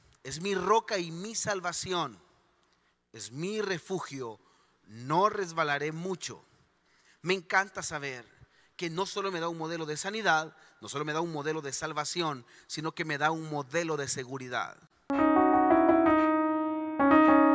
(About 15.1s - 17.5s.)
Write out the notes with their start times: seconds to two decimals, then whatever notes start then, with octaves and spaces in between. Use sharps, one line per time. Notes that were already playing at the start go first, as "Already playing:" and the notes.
Already playing: C#4
15.18 D#4
15.36 F#4
15.53 F#4
15.70 E4
15.89 E4
16.06 D#4
16.99 C#4
17.11 D#4
17.28 C#4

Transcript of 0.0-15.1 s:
es mi roca y mi salvación, es mi refugio, no resbalaré mucho. Me encanta saber que no solo me da un modelo de sanidad, no solo me da un modelo de salvación, sino que me da un modelo de seguridad.